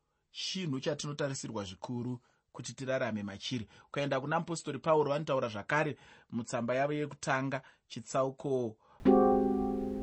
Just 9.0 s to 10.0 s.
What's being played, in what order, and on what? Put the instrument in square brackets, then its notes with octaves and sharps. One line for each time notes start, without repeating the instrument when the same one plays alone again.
[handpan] G#3 C4 F#4 G4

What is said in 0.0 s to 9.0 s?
chinhu chatinotarisirwa zvikuru kuti tirarame machiri. Ukaenda kuna mupostori pauro vanotaura zvakare mutsamba yavo yekutanga chitsauko